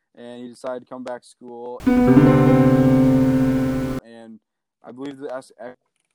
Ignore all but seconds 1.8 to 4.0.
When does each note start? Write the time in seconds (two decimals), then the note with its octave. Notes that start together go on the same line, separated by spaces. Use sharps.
1.87 B3
1.97 B3
2.07 C3
2.16 D3
2.26 C4
2.47 C4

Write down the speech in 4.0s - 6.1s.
And I believe the S